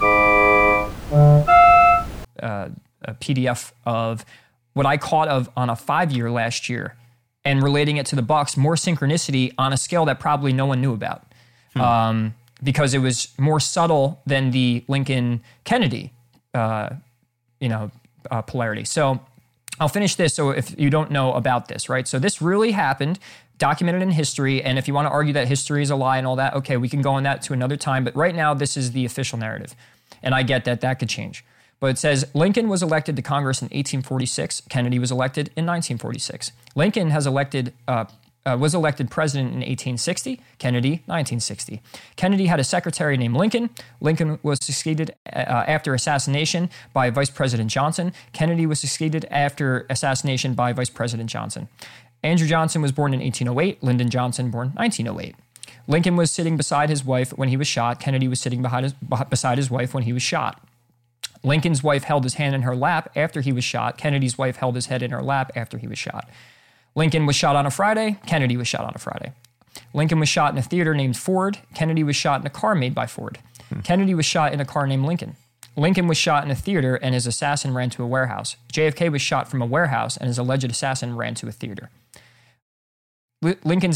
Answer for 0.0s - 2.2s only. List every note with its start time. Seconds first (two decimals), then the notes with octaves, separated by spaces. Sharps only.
0.01 G#2 G#4 B5 D6
1.11 D3
1.48 F5 E6